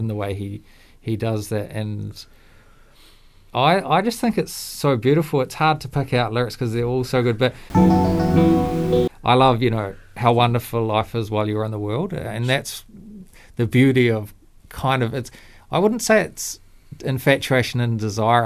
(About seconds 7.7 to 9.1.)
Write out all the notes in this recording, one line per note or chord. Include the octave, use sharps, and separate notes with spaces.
F#2 E3 B3 A4
F#4
E4
F#4
F#2 E3 B3
B3